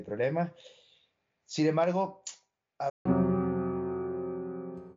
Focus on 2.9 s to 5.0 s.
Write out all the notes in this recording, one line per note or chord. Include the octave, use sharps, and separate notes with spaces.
F2 C3 F#3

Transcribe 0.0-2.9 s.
problema. Sin embargo, a